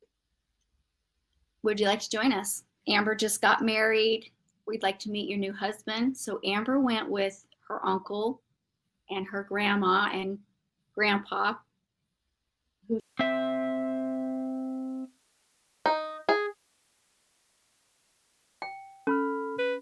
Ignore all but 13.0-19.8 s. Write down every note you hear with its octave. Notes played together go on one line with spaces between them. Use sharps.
C4 E5
D#4
G#4
G5
C#4 A4 B5 F6
B4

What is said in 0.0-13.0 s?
Would you like to join us? Amber just got married. We'd like to meet your new husband. So Amber went with her uncle and her grandma and grandpa, who